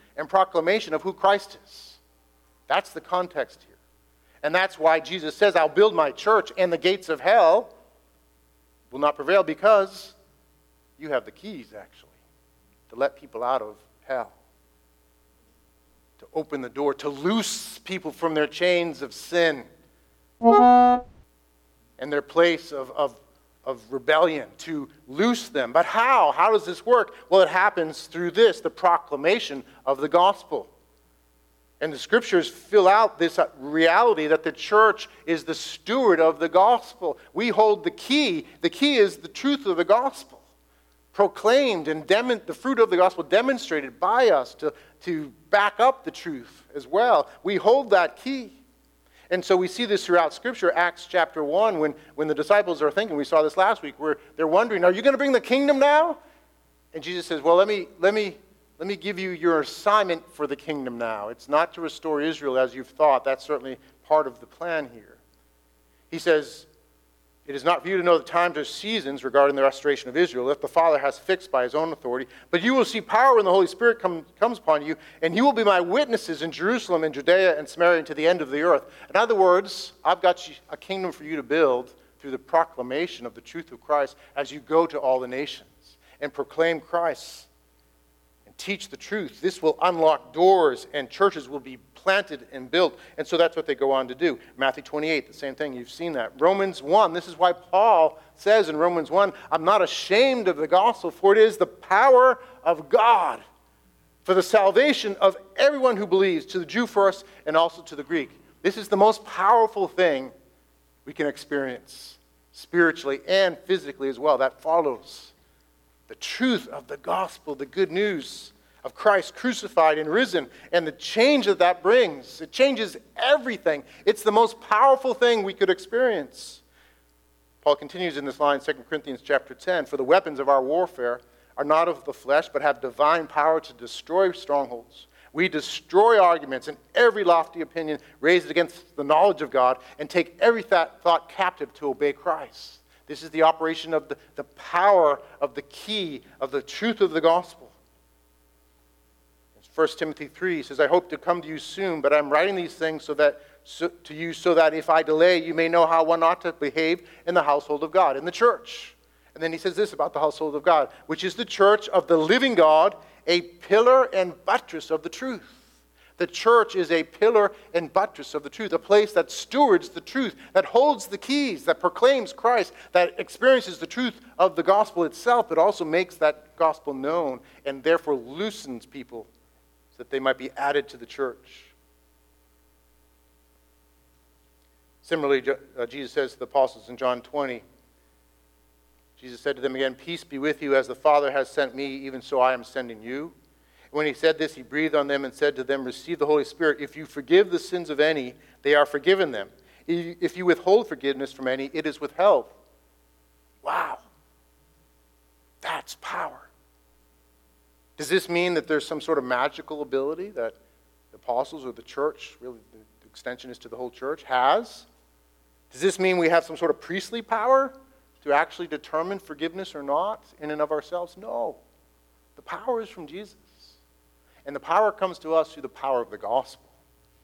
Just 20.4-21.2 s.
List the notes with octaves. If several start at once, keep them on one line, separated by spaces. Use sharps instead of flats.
A#3
G#4
B3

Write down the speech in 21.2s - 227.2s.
and their place of, of, of rebellion, to loose them. But how? How does this work? Well, it happens through this the proclamation of the gospel. And the scriptures fill out this uh, reality that the church is the steward of the gospel. We hold the key. The key is the truth of the gospel, proclaimed and dem- the fruit of the gospel demonstrated by us to, to back up the truth as well. We hold that key. And so we see this throughout Scripture, Acts chapter 1, when, when the disciples are thinking, we saw this last week, where they're wondering, Are you going to bring the kingdom now? And Jesus says, Well, let me, let me let me give you your assignment for the kingdom now. It's not to restore Israel as you've thought. That's certainly part of the plan here. He says, It is not for you to know the times or seasons regarding the restoration of Israel that the Father has fixed by his own authority, but you will see power when the Holy Spirit come, comes upon you, and you will be my witnesses in Jerusalem and Judea and Samaria and to the end of the earth. In other words, I've got a kingdom for you to build through the proclamation of the truth of Christ as you go to all the nations and proclaim Christ teach the truth. This will unlock doors and churches will be planted and built. And so that's what they go on to do. Matthew 28, the same thing. You've seen that. Romans 1, this is why Paul says in Romans 1 I'm not ashamed of the gospel, for it is the power of God for the salvation of everyone who believes, to the Jew first and also to the Greek. This is the most powerful thing we can experience spiritually and physically as well. That follows the truth of the gospel, the good news of Christ crucified and risen and the change that that brings. It changes everything. It's the most powerful thing we could experience. Paul continues in this line, 2 Corinthians chapter 10 For the weapons of our warfare are not of the flesh, but have divine power to destroy strongholds. We destroy arguments and every lofty opinion raised against the knowledge of God and take every thought captive to obey Christ. This is the operation of the, the power of the key of the truth of the gospel. 1 Timothy 3 says, I hope to come to you soon, but I'm writing these things so that, so, to you so that if I delay, you may know how one ought to behave in the household of God, in the church. And then he says this about the household of God, which is the church of the living God, a pillar and buttress of the truth. The church is a pillar and buttress of the truth, a place that stewards the truth, that holds the keys, that proclaims Christ, that experiences the truth of the gospel itself, but also makes that gospel known and therefore loosens people so that they might be added to the church. Similarly, uh, Jesus says to the apostles in John 20, Jesus said to them again, Peace be with you, as the Father has sent me, even so I am sending you. When he said this, he breathed on them and said to them, Receive the Holy Spirit. If you forgive the sins of any, they are forgiven them. If you withhold forgiveness from any, it is withheld. Wow. That's power. Does this mean that there's some sort of magical ability that the apostles or the church, really the extension is to the whole church, has? Does this mean we have some sort of priestly power to actually determine forgiveness or not in and of ourselves? No. The power is from Jesus. And the power comes to us through the power of the gospel.